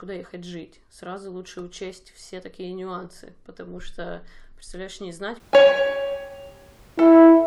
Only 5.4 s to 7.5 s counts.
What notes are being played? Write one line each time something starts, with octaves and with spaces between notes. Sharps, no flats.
G4 C#5 G#5
E4 A4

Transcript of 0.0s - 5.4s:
куда ехать жить. Сразу лучше учесть все такие нюансы, потому что, представляешь, не знать,